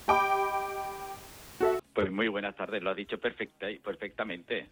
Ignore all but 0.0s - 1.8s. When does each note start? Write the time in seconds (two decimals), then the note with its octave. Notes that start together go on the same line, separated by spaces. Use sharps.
0.08 G4 D#5 G5 B5 D6
1.60 F#4 A4 E5